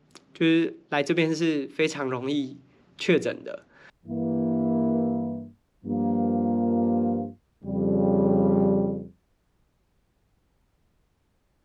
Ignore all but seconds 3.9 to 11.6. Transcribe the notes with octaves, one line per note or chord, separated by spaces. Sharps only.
G2 E3 A#3 E4
G2 F3 A#3 F4
F2 C#3 G3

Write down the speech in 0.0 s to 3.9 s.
就是来这边是非常容易确诊的。